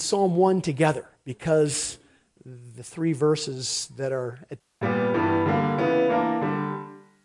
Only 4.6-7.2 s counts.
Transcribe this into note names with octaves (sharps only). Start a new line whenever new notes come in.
A#2 G3 B3
G2 E3 G3 B3
D3 G3 A#3
C#3 E3 B3
E3 A#3 D4 A#4
D3 G3